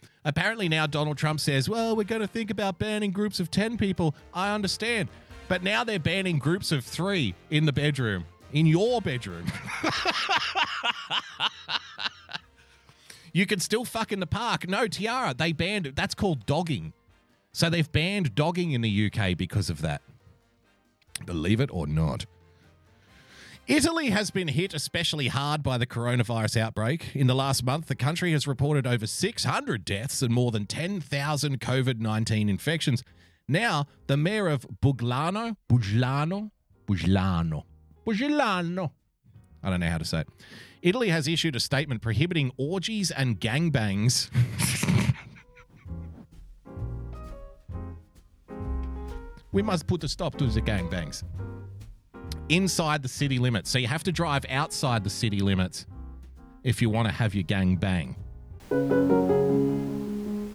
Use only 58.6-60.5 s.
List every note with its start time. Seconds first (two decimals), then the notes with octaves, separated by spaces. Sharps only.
58.71 C#3 B4
58.90 F#2 B4
59.10 F#3 A#4
59.29 C#3 G#4
59.48 C#2
59.68 C#2
59.88 G#3
60.07 G#3
60.26 G#3